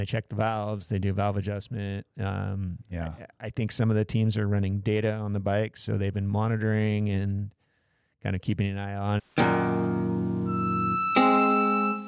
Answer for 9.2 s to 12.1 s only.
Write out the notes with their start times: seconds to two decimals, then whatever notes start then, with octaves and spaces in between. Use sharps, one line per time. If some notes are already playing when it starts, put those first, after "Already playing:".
9.38 F#2 A#2 D#3
10.48 E6
11.16 G#3 C4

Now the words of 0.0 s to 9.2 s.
check the valves. They do valve adjustment. Um, Yeah. I, I think some of the teams are running data on the bike, so they've been monitoring and kind of keeping an eye on,